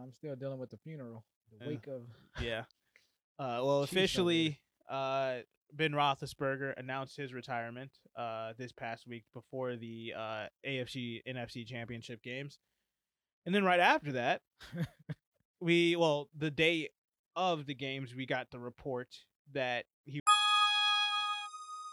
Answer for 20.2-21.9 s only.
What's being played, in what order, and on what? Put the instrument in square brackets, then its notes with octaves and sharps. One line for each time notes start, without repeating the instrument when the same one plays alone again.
[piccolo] G#5 [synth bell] D#6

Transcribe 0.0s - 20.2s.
I'm still dealing with the funeral, the Yeah. wake of. yeah. Uh, well, officially, uh, Ben Roethlisberger announced his retirement uh, this past week before the uh, AFC NFC Championship games, and then right after that, we well the day of the games we got the report that he